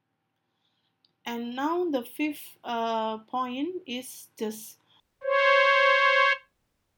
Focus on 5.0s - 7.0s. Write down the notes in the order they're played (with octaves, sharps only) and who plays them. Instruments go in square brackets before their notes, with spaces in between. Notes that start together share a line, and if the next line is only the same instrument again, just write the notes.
[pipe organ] C5 C#5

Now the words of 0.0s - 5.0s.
And now the fifth uh, point is just